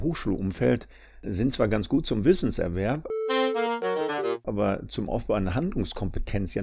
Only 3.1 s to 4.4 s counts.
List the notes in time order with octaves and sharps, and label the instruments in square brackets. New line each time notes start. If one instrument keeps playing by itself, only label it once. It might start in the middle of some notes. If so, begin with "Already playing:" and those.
Already playing: [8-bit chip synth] A4
[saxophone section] C4
A#3
[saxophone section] F#3 [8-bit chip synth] A#4
[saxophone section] D#3
[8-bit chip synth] A4
[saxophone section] D3
[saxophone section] A#2 [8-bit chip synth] G4